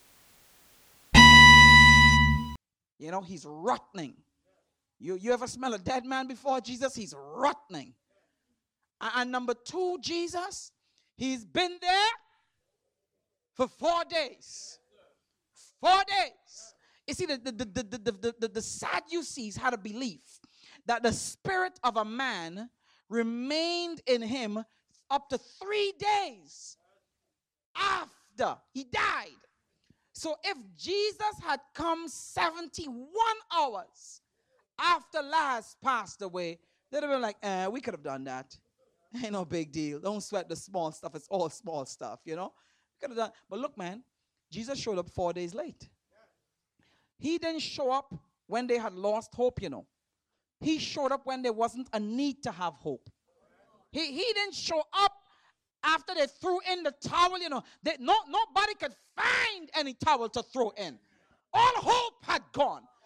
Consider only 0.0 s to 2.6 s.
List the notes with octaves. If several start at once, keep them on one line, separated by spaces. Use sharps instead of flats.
D2 A#3 B5